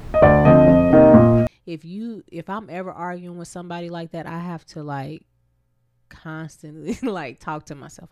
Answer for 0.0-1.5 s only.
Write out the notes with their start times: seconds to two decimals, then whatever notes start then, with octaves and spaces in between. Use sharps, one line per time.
0.14 D#5
0.22 D2 D5
0.45 D3 F3 C4 D#5
0.67 F2
0.90 C3 D#3 A#3
1.14 A#2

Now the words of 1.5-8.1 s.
if you if I'm ever arguing with somebody like that, I have to like constantly like talk to myself.